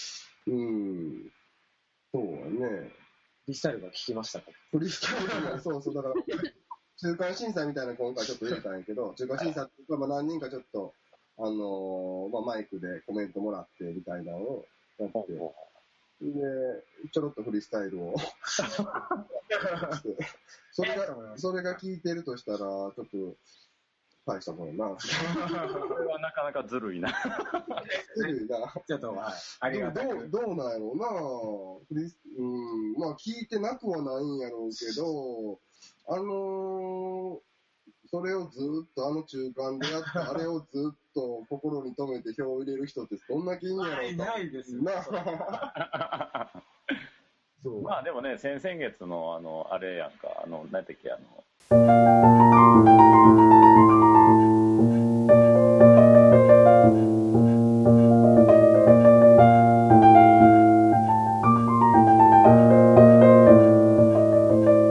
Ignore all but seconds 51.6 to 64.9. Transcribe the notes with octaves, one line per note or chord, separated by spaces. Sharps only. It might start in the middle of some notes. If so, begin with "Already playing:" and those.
A#2 D5
F5
G5
A#2 A5
A#5
D6
C6
A2
G5
A#5
C6
A2
A#5
A5
A#5
A2 C6
D6
A#5
A5
A2
A#2
A#2 D5
C5
A#2 D5
D#5
D5
A#2 C5
D5
F5
A2
A#2
A#2 D5
F5
D#5
A2 D5
D#5
D5
C5
A#2 D5
D5
D5
A#2 F5
A2 G5
G5
F5
A2 F5
A2 G5
A5
G5
A#2 D6
D6
C6
A#5
A2 G5
G5
A5
G5
A#2 D#5
C5
A#2 D#5
C5
A2 D5
A2 D5
D#5
D5
A2 C5
D5